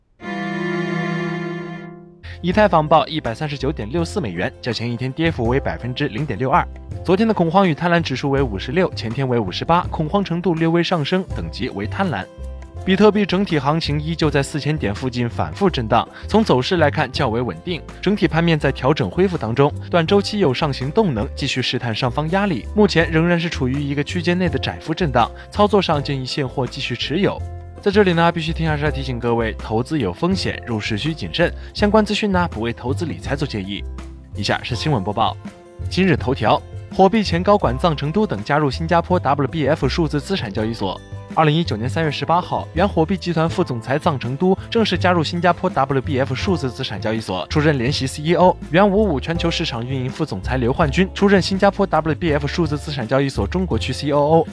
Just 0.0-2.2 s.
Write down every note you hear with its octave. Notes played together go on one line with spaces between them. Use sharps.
E3 G3 F4